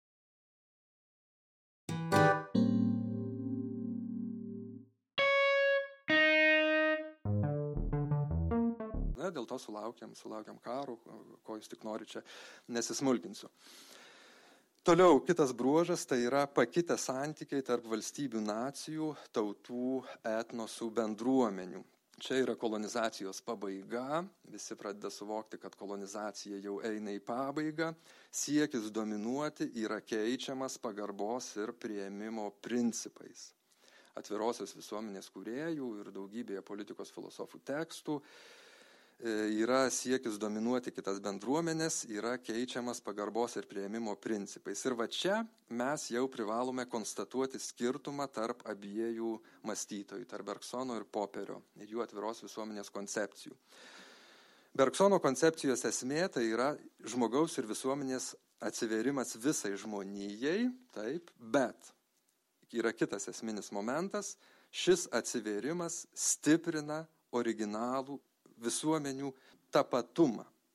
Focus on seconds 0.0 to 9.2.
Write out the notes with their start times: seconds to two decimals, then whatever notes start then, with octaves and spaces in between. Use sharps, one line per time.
1.89 E3
2.12 D#3 D#4 G4 G#4 B4 D5
2.54 A2 G3 A#3 C4 C#4 G4
5.19 C#5
6.10 D#4
7.25 G#2
7.43 D3
7.76 D#1
7.93 D3
8.11 D3
8.30 E2
8.51 A#3
8.80 A3
8.94 D1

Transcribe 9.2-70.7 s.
Na, dėl to sulaukiam, sulaukiam karų, ko jūs tik nori čia nesismulkinsiu. Toliau kitas bruožas tai yra pakitę santykiai tarp valstybių nacijų, tautų, etnosų, bendruomenių. Čia yra kolonizacijos pabaiga, visi pradeda suvokti, kad kolonizacija jau eina į pabaigą, siekis dominuoti yra keičiamas pagarbos ir prieimimo principais. Atvirosios visuomenės kūrėjų ir daugybėje politikos filosofų tekstų yra siekis dominuoti kitas bendruomenės, yra keičiamas pagarbos ir prieimimo principais. Ir va čia mes jau privalome konstatuoti skirtumą tarp abiejų mąstytojų, tarp Bergsono ir Poperio ir jų atviros visuomenės koncepcijų. Bergsono koncepcijos esmė tai yra žmogaus ir visuomenės atsiverimas visai žmonijai, taip, bet yra kitas esminis momentas, šis atsiverimas stiprina originalų visuomenių tapatumą.